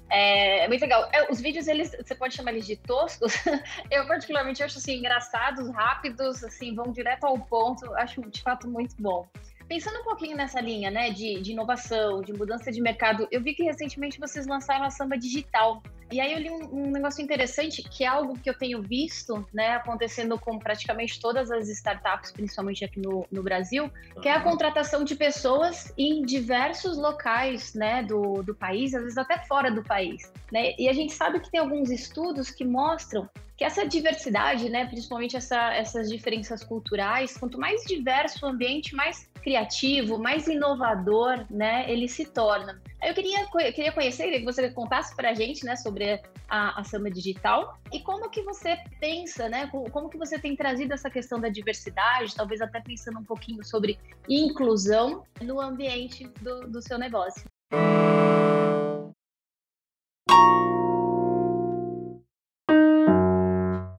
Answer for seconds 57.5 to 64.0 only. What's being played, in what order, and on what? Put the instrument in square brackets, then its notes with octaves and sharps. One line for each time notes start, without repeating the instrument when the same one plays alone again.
[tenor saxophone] D3 [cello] E3 G#3
[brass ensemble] B1 F4 [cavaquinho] A#5 C#6
[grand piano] D#4
F#2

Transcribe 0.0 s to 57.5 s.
É, é muito legal. É, os vídeos, eles, você pode chamar eles de toscos. Eu particularmente acho assim engraçados, rápidos, assim, vão direto ao ponto. Acho de fato muito bom. Pensando um pouquinho nessa linha, né, de, de inovação, de mudança de mercado, eu vi que recentemente vocês lançaram a Samba Digital. E aí eu li um, um, negócio interessante, que é algo que eu tenho visto, né, acontecendo com praticamente todas as startups, principalmente aqui no, no Brasil, que é a contratação de pessoas em diversos locais, né, do, do país, às vezes até fora do país, né? E a gente sabe que tem alguns estudos que mostram que essa diversidade, né, principalmente essa, essas diferenças culturais, quanto mais diverso o ambiente, mais criativo, mais inovador, né, ele se torna. Eu queria, queria conhecer, queria que você contasse para a gente, né, sobre a, a Samba Digital e como que você pensa, né, como, que você tem trazido essa questão da diversidade, talvez até pensando um pouquinho sobre inclusão no ambiente do, do seu negócio.